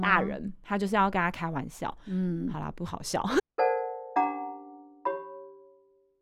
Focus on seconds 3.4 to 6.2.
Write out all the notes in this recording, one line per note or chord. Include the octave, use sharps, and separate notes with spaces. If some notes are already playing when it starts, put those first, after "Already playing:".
A4 A#4 C5 D5 F#5 A5
C#4 D4 G4 F#5 A#5 D6
G4 C#5 B5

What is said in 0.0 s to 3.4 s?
大人，他就是要跟他开玩笑。嗯，好啦，不好笑，